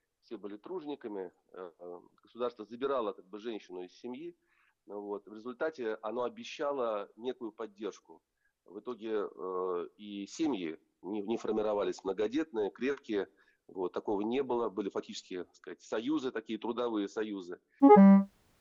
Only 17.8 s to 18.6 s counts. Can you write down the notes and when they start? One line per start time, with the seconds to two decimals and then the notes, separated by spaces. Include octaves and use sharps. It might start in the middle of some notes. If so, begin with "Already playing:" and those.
17.82 C#4
17.89 G#4
17.96 G3